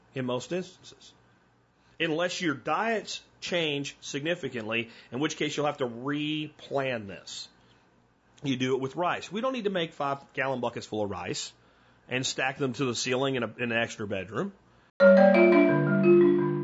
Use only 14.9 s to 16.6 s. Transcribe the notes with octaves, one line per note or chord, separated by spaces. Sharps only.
G3 C#5
A#3 D5
F4 E5
D4 E5
D3
G3
F4
D4
D3